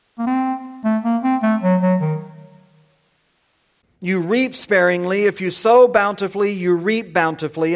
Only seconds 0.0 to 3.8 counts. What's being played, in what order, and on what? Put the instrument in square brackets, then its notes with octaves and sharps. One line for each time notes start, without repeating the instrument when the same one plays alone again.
[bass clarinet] A#3
C4
A3
A#3
C4
A3
F#3
F#3
D#3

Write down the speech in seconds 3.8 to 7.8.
you reap sparingly. If you sow bountifully, you reap bountifully.